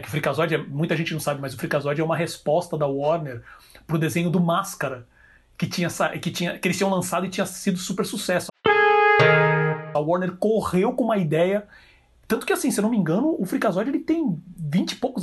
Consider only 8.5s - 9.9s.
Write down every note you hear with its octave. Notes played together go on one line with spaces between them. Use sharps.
G#4 A4 G#5
D#3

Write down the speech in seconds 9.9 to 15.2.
A Warner correu com uma ideia, tanto que assim, se eu não me engano, o Freakazoid ele tem 20 e poucos